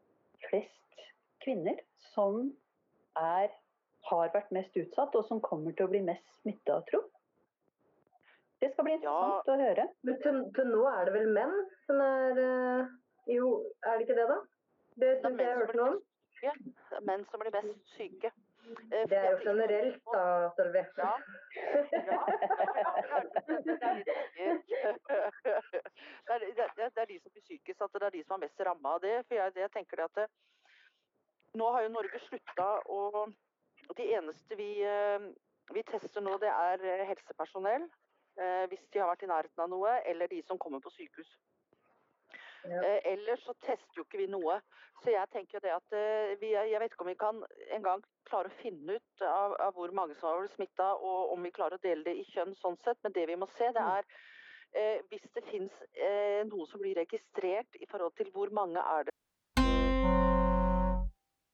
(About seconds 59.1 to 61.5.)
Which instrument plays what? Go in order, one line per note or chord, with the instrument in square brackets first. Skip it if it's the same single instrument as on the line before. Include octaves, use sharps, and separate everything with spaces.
[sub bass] F#1 [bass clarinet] C#2 [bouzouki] C4
[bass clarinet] F#3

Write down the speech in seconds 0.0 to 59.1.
flest kvinner som er, har vært mest utsatt, og som kommer til å bli mest smitta, tro? Det skal bli interessant ja. å høre. Men til, til, nå er det vel menn som er uh, Jo, er det ikke det, da? Det syns jeg jeg hørte noe om. Det er menn som blir mest syke. Eh, det er jo generelt, da, Sølvi. Ja. ja. Det, er, det, er, de som blir sykest, at det er de som er mest ramma av det. For jeg, jeg tenker det at det, nå har jo Norge slutta å De eneste vi, eh, vi tester nå, det er helsepersonell Eh, hvis de har vært i nærheten av noe, eller de som kommer på sykehus. Ja. Eh, ellers så tester jo ikke vi noe. Så jeg tenker det at eh, vi, jeg vet ikke om vi kan en gang klare å finne ut av, av hvor mange som har blitt smitta, og om vi klarer å dele det i kjønn sånn sett. Men det vi må se, det mm. er eh, hvis det finnes eh, noe som blir registrert i forhold til hvor mange er